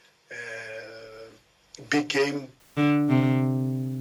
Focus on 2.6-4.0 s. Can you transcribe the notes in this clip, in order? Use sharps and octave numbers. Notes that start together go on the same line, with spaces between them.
D3
C3